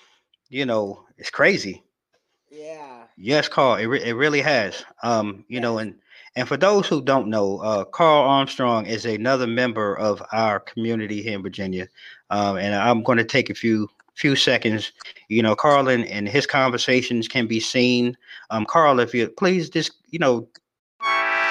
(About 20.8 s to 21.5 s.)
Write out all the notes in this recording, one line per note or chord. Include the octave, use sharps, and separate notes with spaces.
A3 C#4 E4 G4 C#6